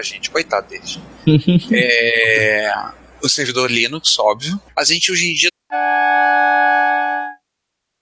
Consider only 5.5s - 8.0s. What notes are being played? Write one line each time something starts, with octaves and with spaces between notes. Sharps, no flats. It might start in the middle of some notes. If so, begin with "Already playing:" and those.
D4 F#5 G#5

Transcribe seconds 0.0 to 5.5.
gente, coitado deles. É, o servidor Linux, óbvio. A gente hoje em dia